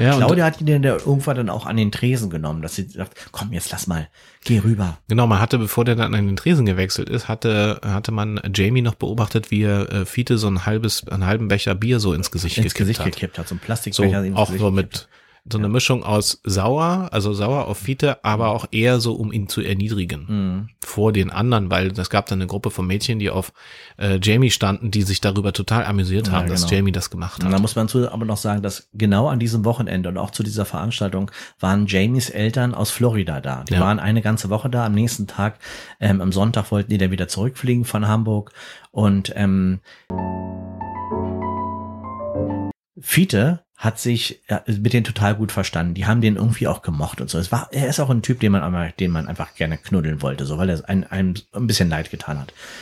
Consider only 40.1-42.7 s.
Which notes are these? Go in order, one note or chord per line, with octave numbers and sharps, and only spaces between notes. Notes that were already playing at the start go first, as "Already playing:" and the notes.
Already playing: F#2 F#3 A3
A5
A5
B5
F#2 F#3 A3
B5
B5
C6
D5
G2 D3 A3 C5
A5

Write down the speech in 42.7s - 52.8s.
Fiete hat sich mit denen total gut verstanden. Die haben den irgendwie auch gemocht und so. Es war, er ist auch ein Typ, den man, einmal, den man einfach gerne knuddeln wollte, so weil er einem, einem ein bisschen leid getan hat.